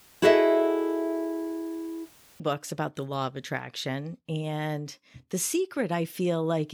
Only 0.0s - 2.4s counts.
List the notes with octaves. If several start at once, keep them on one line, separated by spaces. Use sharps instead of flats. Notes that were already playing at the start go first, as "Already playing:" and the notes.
E4 F#4 G#4 A4 D#5 E5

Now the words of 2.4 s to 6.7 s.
books about the law of attraction, and the secret I feel like